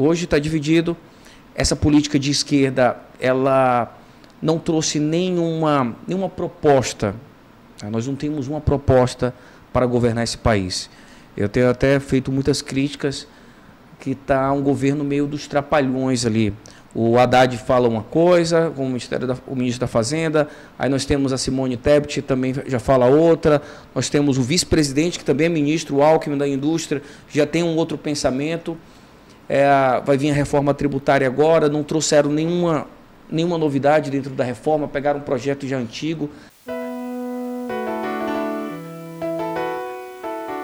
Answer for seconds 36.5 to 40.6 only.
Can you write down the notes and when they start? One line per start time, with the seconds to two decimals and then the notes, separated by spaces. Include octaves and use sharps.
36.68 B3 B4 E5
37.69 A3 F#4 B4
37.87 E4 A4
38.03 D4 F#4
38.20 E4
38.27 D4
38.35 E4
38.71 E3
39.22 E4
39.39 E4 A4
39.56 F#4 B4
40.23 E4 A4
40.48 D4 F#4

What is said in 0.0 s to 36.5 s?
Hoje está dividido. Essa política de esquerda, ela não trouxe nenhuma, nenhuma proposta. Tá? Nós não temos uma proposta para governar esse país. Eu tenho até feito muitas críticas que está um governo meio dos trapalhões ali. O Haddad fala uma coisa, o, Ministério da, o ministro da Fazenda, aí nós temos a Simone Tebet, também já fala outra, nós temos o vice-presidente, que também é ministro, o Alckmin da Indústria, já tem um outro pensamento. É, vai vir a reforma tributária agora, não trouxeram nenhuma, nenhuma novidade dentro da reforma, pegaram um projeto já antigo.